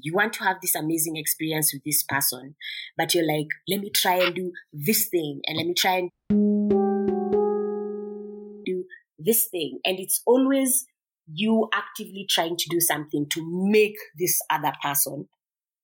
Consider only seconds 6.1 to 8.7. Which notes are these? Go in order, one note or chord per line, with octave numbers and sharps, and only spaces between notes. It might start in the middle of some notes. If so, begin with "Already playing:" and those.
G#3
G4
F#4
G#4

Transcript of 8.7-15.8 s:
do this thing. And it's always you actively trying to do something to make this other person